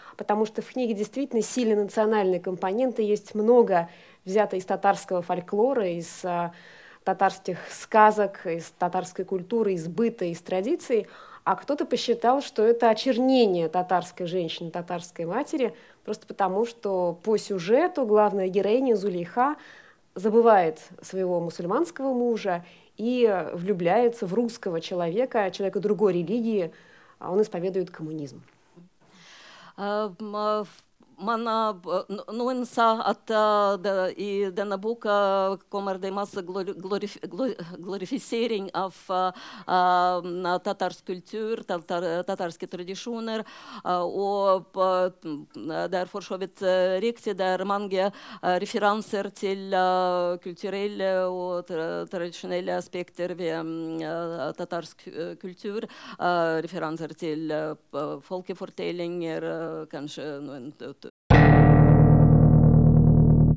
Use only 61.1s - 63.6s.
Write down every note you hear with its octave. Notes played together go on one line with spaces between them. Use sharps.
D#1 D3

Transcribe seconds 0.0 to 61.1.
потому что в книге действительно сильные национальные компоненты, есть много взято из татарского фольклора, из а, татарских сказок, из татарской культуры, из быта, из традиций, а кто-то посчитал, что это очернение татарской женщины, татарской матери, просто потому что по сюжету главная героиня Зулейха забывает своего мусульманского мужа и влюбляется в русского человека, человека другой религии, а он исповедует коммунизм. Man, noen sa at det, i denne boka kommer det masse glorif glorifisering av tatarsk kultur, tatar tatarske tradisjoner. Og det er for så vidt riktig. Det er mange referanser til kulturelle og tra tradisjonelle aspekter ved tatarsk kultur. referanser til folkefortellinger, kanskje noen